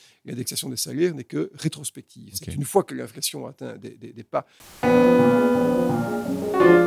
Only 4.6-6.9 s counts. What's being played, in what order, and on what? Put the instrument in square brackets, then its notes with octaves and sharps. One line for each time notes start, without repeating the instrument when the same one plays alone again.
[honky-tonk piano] A#1 [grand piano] B3
[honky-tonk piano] F3
A#2
G#3
A#1
F3
A#2
G#3
F#2
G#3
[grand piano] F#4
[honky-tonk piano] F3 [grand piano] D4 F4